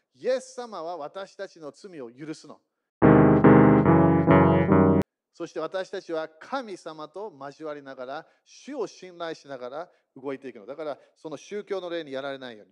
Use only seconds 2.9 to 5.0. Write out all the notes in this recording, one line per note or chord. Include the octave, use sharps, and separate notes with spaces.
E2 C3 D#3 G#3
E2 C3 D#3 G#3
F#2 C#3 E3
F#2 C#3 E3
F#2 D#3 G3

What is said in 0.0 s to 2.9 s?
イエス様は私たちの罪を許すの。